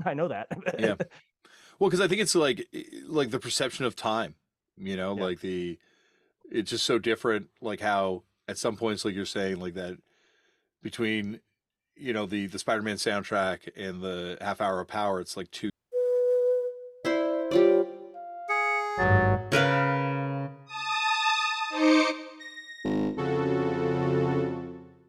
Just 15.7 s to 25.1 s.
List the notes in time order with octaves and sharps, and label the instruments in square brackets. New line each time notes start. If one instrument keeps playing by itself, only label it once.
[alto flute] B4
[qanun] E4 C5 C6 [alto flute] D5
[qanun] G3 F4 D5 [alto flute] C#5
[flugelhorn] F5
[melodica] G#4 [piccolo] C#7
[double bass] G#1 G2 [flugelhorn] F#3 [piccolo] A6
[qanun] C#3 A#4 B4 F5
[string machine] A5 D#6
D#4 C5 D6 C#7
[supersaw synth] A#6
[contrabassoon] G#1
[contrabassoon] F2 [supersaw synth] C#3 F#4 A4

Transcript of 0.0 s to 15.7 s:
I know that. yeah. Well, because I think it's like like the perception of time, you know, yeah. like the it's just so different like how at some points like you're saying like that between you know the the Spider-Man soundtrack and the half hour of power it's like 2